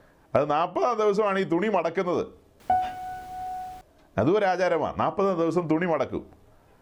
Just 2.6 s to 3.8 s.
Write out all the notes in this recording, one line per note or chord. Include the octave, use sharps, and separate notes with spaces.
F#5